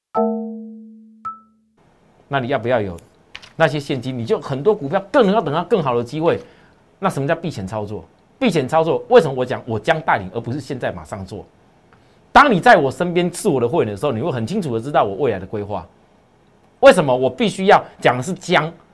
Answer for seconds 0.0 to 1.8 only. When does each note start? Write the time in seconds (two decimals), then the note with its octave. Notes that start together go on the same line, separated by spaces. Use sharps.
0.15 A3 A#4 E5 F#5 A5 E6
1.25 E6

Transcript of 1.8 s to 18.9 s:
那你要不要有那些现金？你就很多股票更能要等到更好的机会。那什么叫避险操作？避险操作为什么我讲我将带领，而不是现在马上做？当你在我身边是我的会员的时候，你会很清楚的知道我未来的规划。为什么我必须要讲的是将